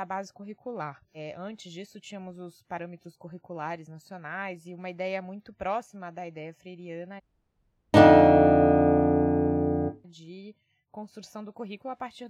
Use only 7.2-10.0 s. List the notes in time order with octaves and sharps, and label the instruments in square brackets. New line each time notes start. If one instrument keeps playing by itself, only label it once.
[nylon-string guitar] F2 D3 D4 D#4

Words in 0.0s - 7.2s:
base curricular. É, antes disso, tínhamos os parâmetros curriculares nacionais e uma ideia muito próxima da ideia freiriana